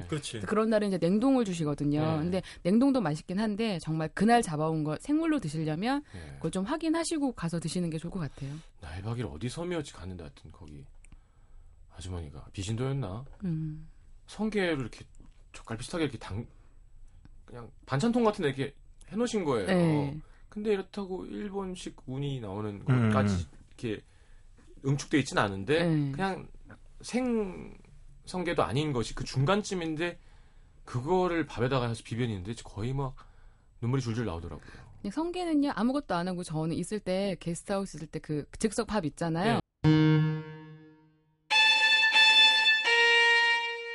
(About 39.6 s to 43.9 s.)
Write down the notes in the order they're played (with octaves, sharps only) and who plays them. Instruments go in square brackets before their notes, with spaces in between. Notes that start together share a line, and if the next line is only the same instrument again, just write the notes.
[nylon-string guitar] D#3
[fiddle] A5
A5
A#4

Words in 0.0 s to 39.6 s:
네. 그렇지. 그런 날은 이제 냉동을 주시거든요. 네. 근데 냉동도 맛있긴 한데 정말 그날 잡아온 거 생물로 드시려면 예. 그걸 좀 확인하시고 가서 드시는 게 좋을 것 같아요. 나 1박 2일 어디 섬이었지 갔는데 하여튼 거기 아주머니가 비신도였나? 음. 성게를 이렇게 젓갈 비슷하게 이렇게 당 그냥 반찬통 같은 데 이렇게 해놓으신 거예요. 네. 근데 이렇다고 일본식 운이 나오는 음. 것까지 이렇게 응축돼 있진 않은데 네. 그냥 생 성게도 아닌 것이 그 중간쯤인데 그거를 밥에다가 해서 비벼니는데 거의 막 눈물이 줄줄 나오더라고요. 성게는요 아무것도 안 하고 저는 있을 때 게스트하우스 있을 때 그 즉석 밥 있잖아요.